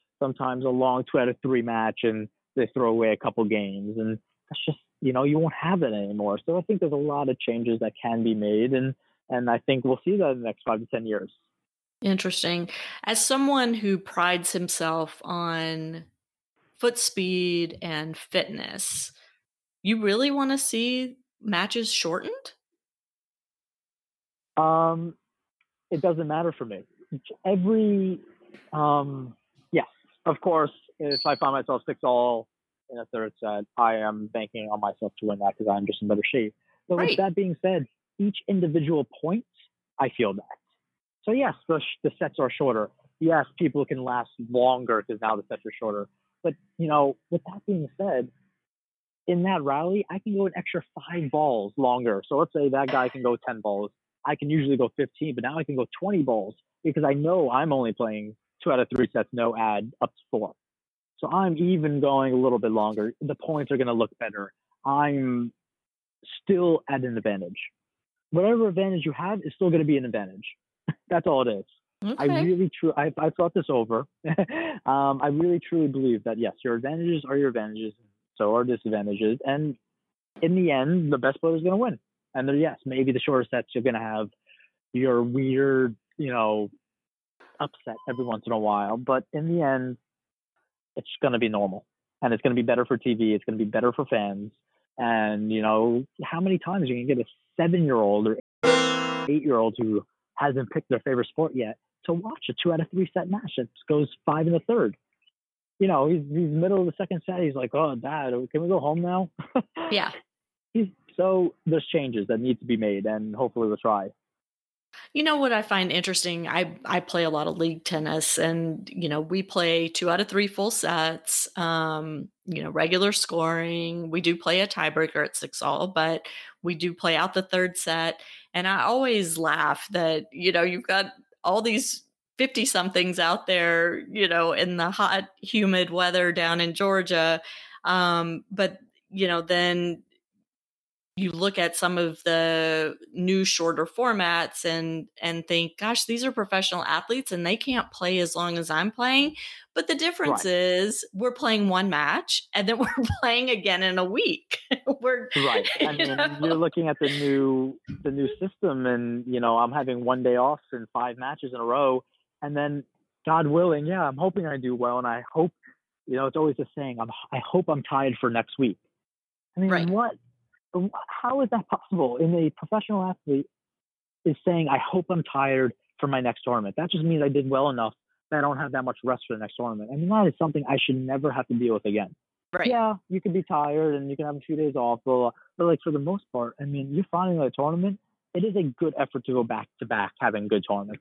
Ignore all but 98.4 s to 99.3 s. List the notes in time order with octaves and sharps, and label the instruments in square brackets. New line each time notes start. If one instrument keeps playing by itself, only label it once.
[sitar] E3 A#3 C4 [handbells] A#4 B4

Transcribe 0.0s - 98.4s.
sometimes a long two out of three match and they throw away a couple games. And that's just, you know, you won't have that anymore. So I think there's a lot of changes that can be made. And, and I think we'll see that in the next five to 10 years. Interesting. As someone who prides himself on foot speed and fitness, you really want to see matches shortened? Um, it doesn't matter for me. Every, um, yes, of course, if I find myself six all in a third set, I am banking on myself to win that because I'm just in better shape. But right. with that being said, each individual point, I feel that. So yes, the, the sets are shorter. Yes, people can last longer because now the sets are shorter. But you know, with that being said, in that rally, I can go an extra five balls longer. So let's say that guy can go ten balls. I can usually go 15, but now I can go 20 balls because I know I'm only playing two out of three sets, no ad up to four. So I'm even going a little bit longer. The points are going to look better. I'm still at an advantage. Whatever advantage you have is still going to be an advantage. That's all it is. Okay. I really, true. I, I thought this over. um, I really, truly believe that yes, your advantages are your advantages. So are disadvantages. And in the end, the best player is going to win. And then, yes, maybe the shorter sets you're going to have your weird, you know, upset every once in a while. But in the end, it's going to be normal. And it's going to be better for TV. It's going to be better for fans. And, you know, how many times are you can get a seven year old or